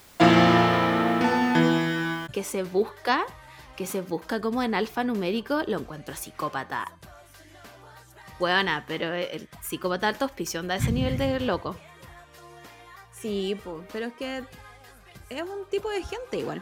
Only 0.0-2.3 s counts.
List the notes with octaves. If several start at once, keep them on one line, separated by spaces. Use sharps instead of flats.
F2 A#2 F3 E4 F5
B3 A5
E3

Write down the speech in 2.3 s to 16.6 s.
que se busca, que se busca como en alfanumérico, lo encuentro psicópata. Buena, pero el psicópata alto auspicio anda a ese nivel de loco. Sí, po, pero es que es un tipo de gente igual.